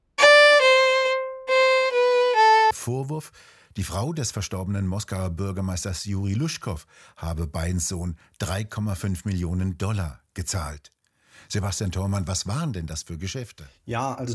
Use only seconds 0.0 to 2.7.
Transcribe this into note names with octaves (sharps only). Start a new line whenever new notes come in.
D5
C5
C5
B4
A4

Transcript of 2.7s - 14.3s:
Vorwurf, die Frau des verstorbenen Moskauer Bürgermeisters Juri Luschkow habe Bidens Sohn 3,5 Millionen Dollar gezahlt. Sebastian Thormann, was waren denn das für Geschäfte? Ja, also